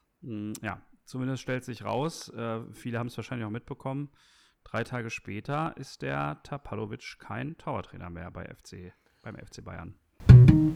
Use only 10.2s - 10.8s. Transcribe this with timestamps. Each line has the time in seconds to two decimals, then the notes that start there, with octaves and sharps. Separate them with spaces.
10.29 B2
10.48 D#3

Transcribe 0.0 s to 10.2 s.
mh, hm, ja, zumindest stellt sich raus, äh, viele haben es wahrscheinlich auch mitbekommen. Drei Tage später ist der Tapalovic kein Towertrainer mehr bei FC, beim FC Bayern.